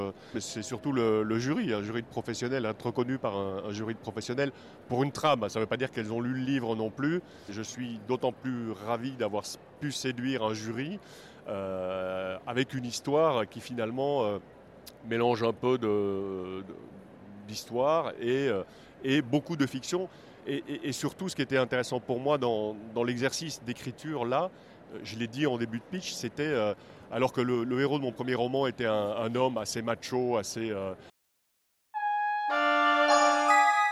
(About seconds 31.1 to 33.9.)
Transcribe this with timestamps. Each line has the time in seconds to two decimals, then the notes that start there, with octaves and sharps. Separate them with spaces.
31.94 G#5
32.51 D4 D5 F5
33.08 C#4 F5 G#5 D6
33.48 G#5 D#6 B6